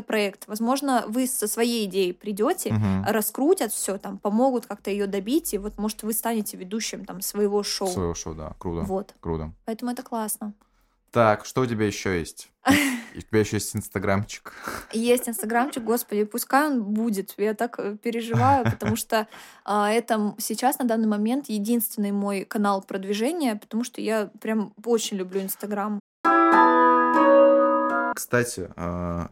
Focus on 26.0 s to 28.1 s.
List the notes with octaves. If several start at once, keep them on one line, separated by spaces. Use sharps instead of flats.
E4 G4
B3 B4 G#5 A5
D#4 C#5
F5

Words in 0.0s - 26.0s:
проект. Возможно, вы со своей идеей придете, Мгм. раскрутят все, там, помогут как-то ее добить, и вот, может, вы станете ведущим там своего шоу. Своего шоу, да. Круто. Вот. Круто. Поэтому это классно. Так, что у тебя еще есть? У тебя еще есть инстаграмчик. Есть инстаграмчик, господи, пускай он будет. Я так э, переживаю, потому что а, это сейчас на данный момент единственный мой канал продвижения, потому что я прям очень люблю инстаграм.